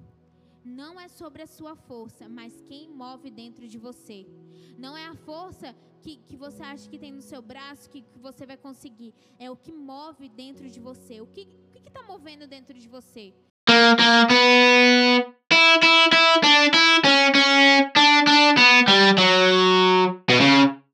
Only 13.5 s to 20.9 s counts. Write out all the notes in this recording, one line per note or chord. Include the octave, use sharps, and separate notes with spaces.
A#3
A#3
B3
E4
E4
E4
D4
E4
C#4
C#4
D4
D4
B3
G3
F#3
B2
C#3